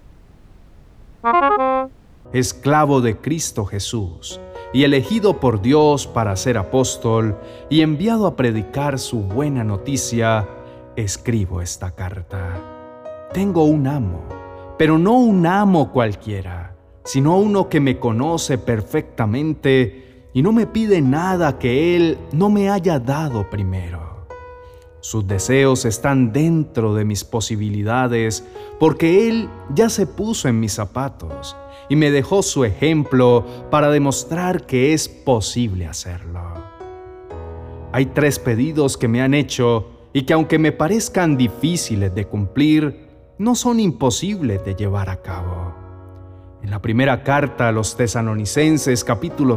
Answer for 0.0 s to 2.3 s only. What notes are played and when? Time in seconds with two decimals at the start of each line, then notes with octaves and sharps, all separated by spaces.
1.25 A#3
1.33 F4
1.41 C#4
1.50 G#4
1.58 C4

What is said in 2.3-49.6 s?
esclavo de Cristo Jesús, y elegido por Dios para ser apóstol y enviado a predicar su buena noticia, escribo esta carta. Tengo un amo, pero no un amo cualquiera, sino uno que me conoce perfectamente y no me pide nada que Él no me haya dado primero. Sus deseos están dentro de mis posibilidades porque Él ya se puso en mis zapatos y me dejó su ejemplo para demostrar que es posible hacerlo. Hay tres pedidos que me han hecho y que aunque me parezcan difíciles de cumplir, no son imposibles de llevar a cabo. En la primera carta a los tesanonicenses capítulo